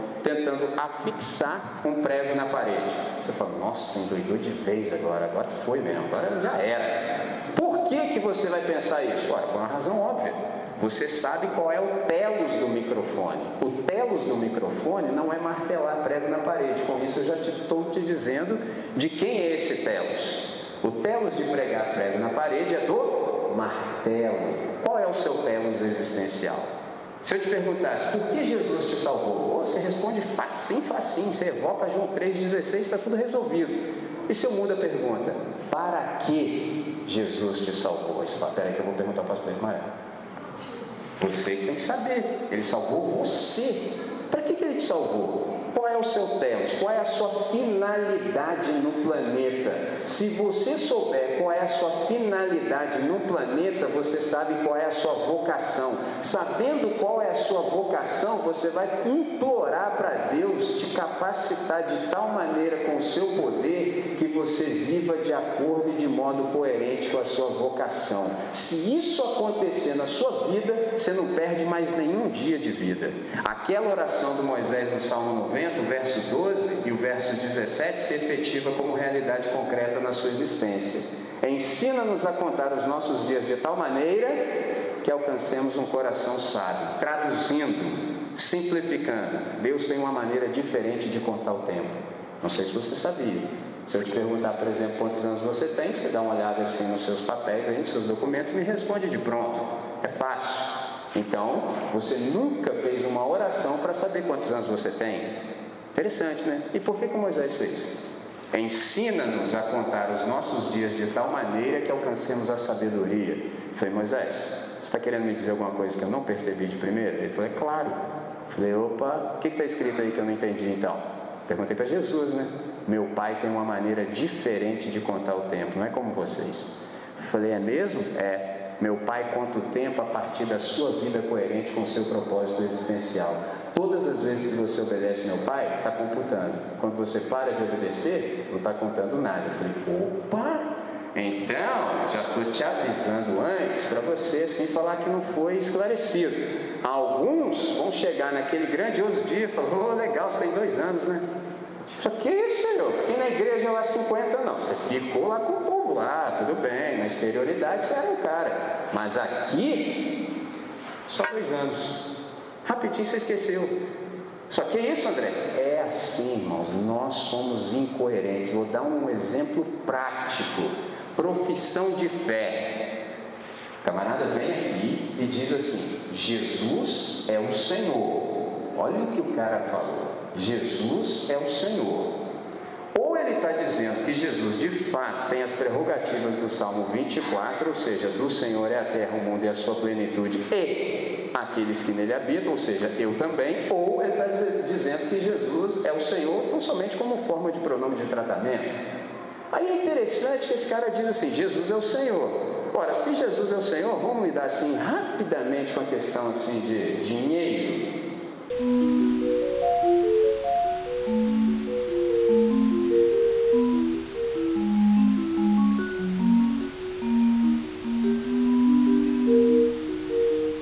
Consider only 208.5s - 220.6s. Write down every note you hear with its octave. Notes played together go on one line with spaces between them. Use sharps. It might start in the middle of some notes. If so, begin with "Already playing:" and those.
Already playing: B4
B3
D#4
F#4
B4
C#5
F5
F4
A4
C#5
F5
F#4
B4
A3
C#4
F#4
B4
F4
A#4
A3
C4
F4
A#4
G4
A#4
B3
E4
G4
A#4
E4
G#3
G#3
C4
E4
G#3
C#4
F#4
F#3
A#3
C#4
F#4
F#4
A#3
A#3
D#4
F#4
A#3
G4
B3
B3
D4
G4
B3
A#4
D#4
D#4
F#4
A#4
D#4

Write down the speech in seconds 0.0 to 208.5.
tentando afixar um prego na parede. Você fala, nossa, endoidou de vez agora, agora foi mesmo, agora já era. Por que, que você vai pensar isso? Olha, por uma razão óbvia. Você sabe qual é o telos do microfone. O telos do microfone não é martelar prego na parede. Com isso eu já estou te, te dizendo de quem é esse telos. O telos de pregar prego na parede é do martelo. Qual é o seu telos existencial? Se eu te perguntasse por que Jesus te salvou, você responde facinho, facinho. Você evoca João 3,16, está tudo resolvido. E se eu mudo a pergunta, para que Jesus te salvou? Fala, peraí que eu vou perguntar para o pastor Ismael. Você tem que saber. Ele salvou você. Para que, que ele te salvou? Qual é o seu telos? Qual é a sua finalidade no planeta? Se você souber qual é a sua finalidade no planeta, você sabe qual é a sua vocação. Sabendo qual é a sua vocação, você vai implorar para Deus te capacitar de tal maneira com o seu poder que você viva de acordo e de modo coerente com a sua vocação. Se isso acontecer na sua vida, você não perde mais nenhum dia de vida. Aquela oração do Moisés no Salmo 90 o verso 12 e o verso 17 se efetiva como realidade concreta na sua existência. Ensina-nos a contar os nossos dias de tal maneira que alcancemos um coração sábio. Traduzindo, simplificando, Deus tem uma maneira diferente de contar o tempo. Não sei se você sabia. Se eu te perguntar, por exemplo, quantos anos você tem, você dá uma olhada assim nos seus papéis, aí, nos seus documentos, me responde de pronto. É fácil. Então, você nunca fez uma oração para saber quantos anos você tem. Interessante, né? E por que, que Moisés fez? Ensina-nos a contar os nossos dias de tal maneira que alcancemos a sabedoria. Falei, Moisés, você está querendo me dizer alguma coisa que eu não percebi de primeira? Ele falou, é claro. Falei, opa, o que está escrito aí que eu não entendi então? Perguntei para Jesus, né? Meu pai tem uma maneira diferente de contar o tempo, não é como vocês. Falei, é mesmo? É. Meu pai conta o tempo a partir da sua vida coerente com o seu propósito existencial. Todas as vezes que você obedece meu pai, está computando. Quando você para de obedecer, não está contando nada. Eu falei, opa! Então, já estou te avisando antes para você assim falar que não foi esclarecido. Alguns vão chegar naquele grandioso dia e falar, oh, legal, você tem dois anos, né? Só que isso, Senhor, fiquei na igreja lá 50 não. Você ficou lá com o povo lá, tudo bem, na exterioridade você era um cara. Mas aqui, só dois anos. Rapidinho você esqueceu. Só que é isso, André? É assim, irmãos, nós somos incoerentes. Vou dar um exemplo prático. Profissão de fé. O camarada vem aqui e diz assim: Jesus é o Senhor. Olha o que o cara falou. Jesus é o Senhor. Ele está dizendo que Jesus de fato tem as prerrogativas do Salmo 24, ou seja, do Senhor é a terra, o mundo e a sua plenitude, e aqueles que nele habitam, ou seja, eu também, ou ele está dizendo que Jesus é o Senhor, não somente como forma de pronome de tratamento. Aí é interessante que esse cara diz assim: Jesus é o Senhor. Ora, se Jesus é o Senhor, vamos lidar assim rapidamente com a questão assim de dinheiro.